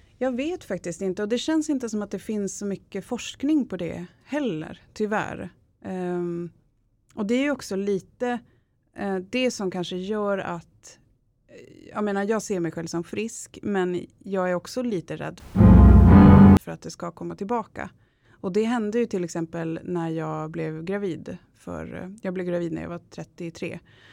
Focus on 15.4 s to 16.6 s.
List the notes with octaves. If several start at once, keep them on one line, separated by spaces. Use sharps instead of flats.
B1 F2 A2 F3 G#3
F#1 D2 D3 G3 G#3 B3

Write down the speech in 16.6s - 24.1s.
för att det ska komma tillbaka. Och det hände ju till exempel när jag blev gravid. För, eh, jag blev gravid när jag var 33.